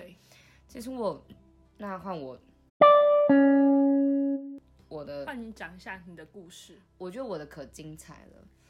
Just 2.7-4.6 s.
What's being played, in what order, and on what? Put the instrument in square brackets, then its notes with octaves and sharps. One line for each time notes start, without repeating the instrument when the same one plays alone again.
[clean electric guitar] D5
C#4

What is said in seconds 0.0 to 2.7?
对，其实我，那换我，